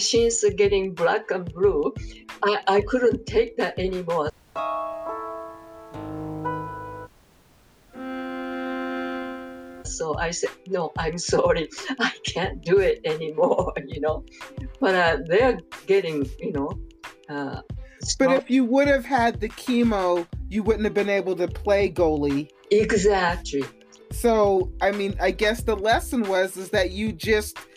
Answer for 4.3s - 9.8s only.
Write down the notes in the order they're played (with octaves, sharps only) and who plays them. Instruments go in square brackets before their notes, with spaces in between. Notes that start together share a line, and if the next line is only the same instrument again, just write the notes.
[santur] D#4 F5 C#6 [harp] E5 G#5 D#6
[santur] E4 A4
[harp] G#1 [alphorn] D#3
[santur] B4 B5
[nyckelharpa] C4 F4